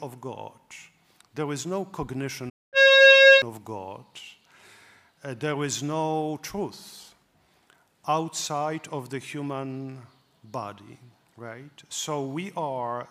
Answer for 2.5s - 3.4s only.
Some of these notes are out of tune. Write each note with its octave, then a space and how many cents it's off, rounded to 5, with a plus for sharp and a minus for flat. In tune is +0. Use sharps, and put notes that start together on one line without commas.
C#5 -40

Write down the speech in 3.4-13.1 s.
of God. Uh, there is no truth outside of the human body right? So we are